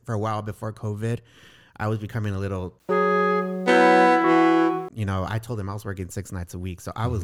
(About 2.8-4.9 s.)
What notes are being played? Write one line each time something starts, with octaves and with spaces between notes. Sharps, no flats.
F#3 G#4
F#3 B3 E4 G6
E3 F#4